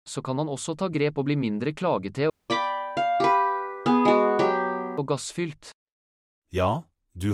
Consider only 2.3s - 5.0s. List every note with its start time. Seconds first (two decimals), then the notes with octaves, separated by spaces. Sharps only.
2.50 D5 G5 B5 D6
2.97 F5
3.20 G4 B4
3.86 B3 G#4
4.05 G#3 F#4
4.39 F#3 G4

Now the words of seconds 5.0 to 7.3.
og gassfylt. Ja, du